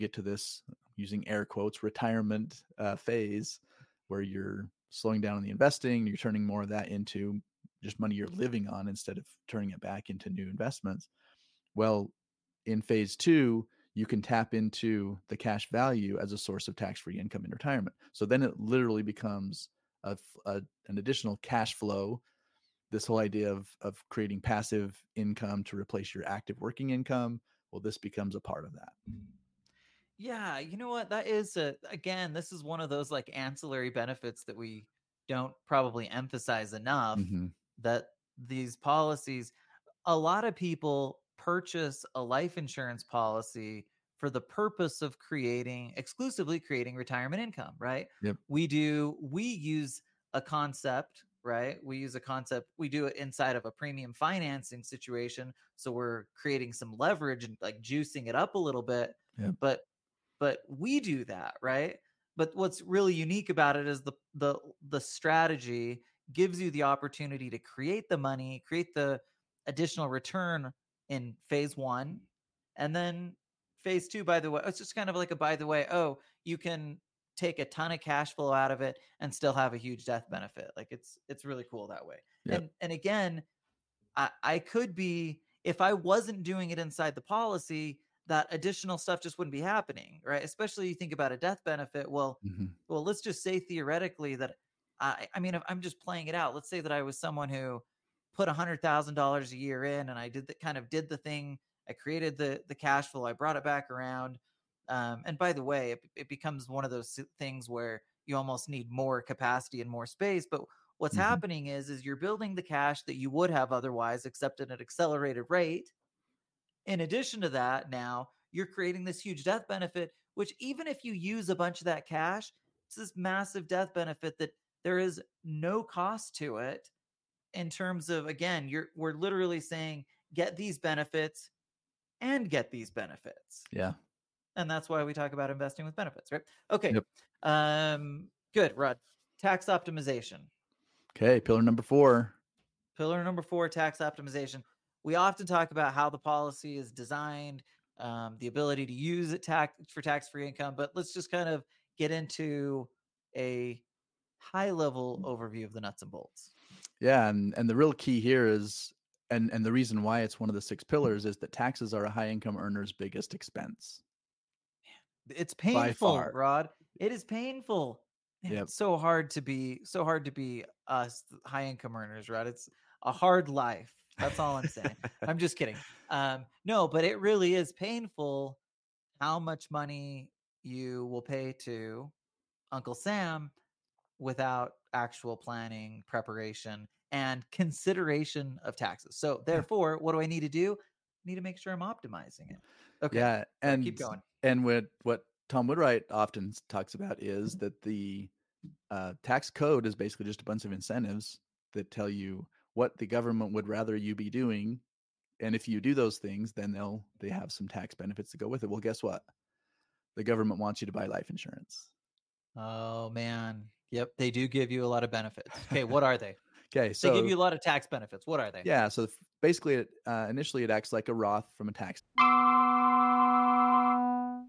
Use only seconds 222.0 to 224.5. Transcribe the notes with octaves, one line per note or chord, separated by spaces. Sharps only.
B3 C6 D6 E6